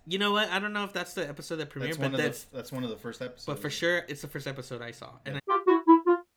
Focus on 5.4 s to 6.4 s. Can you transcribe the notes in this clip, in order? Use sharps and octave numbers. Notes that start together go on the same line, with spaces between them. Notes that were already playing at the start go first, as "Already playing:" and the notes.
F4 G4
E4 F#4
E4
F4